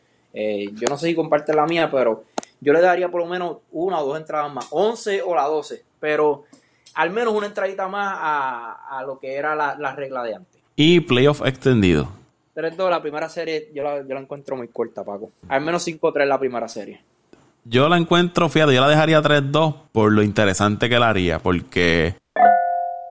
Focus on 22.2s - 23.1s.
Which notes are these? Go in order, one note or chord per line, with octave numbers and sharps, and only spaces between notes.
C5 D#5 F5 F#5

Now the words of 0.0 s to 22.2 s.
Eh, yo no sé si comparte la mía, pero yo le daría por lo menos una o dos entradas más, 11 o la 12, pero al menos una entradita más a, a lo que era la, la, regla de antes. Y playoff extendido. 3-2, la primera serie yo la, yo la encuentro muy corta, Paco. Al menos 5-3 la primera serie. Yo la encuentro, fíjate, yo la dejaría 3-2 por lo interesante que la haría, porque